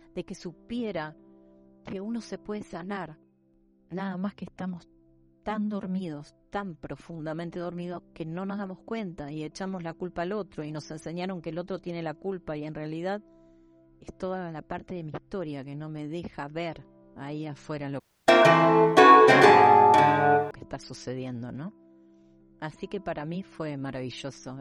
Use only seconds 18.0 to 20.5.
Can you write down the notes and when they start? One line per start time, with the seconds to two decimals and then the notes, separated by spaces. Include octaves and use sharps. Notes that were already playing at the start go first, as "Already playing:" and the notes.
18.28 A#3 C4 F4 A#4 E5
18.45 E3 A3 C4
18.97 C#4 E4 F#4 A4 B4
19.27 C#3 F#3 G#3 A3 C4 C#4
19.41 G#2 B2 G3 G#4 A5
19.94 G#2 D3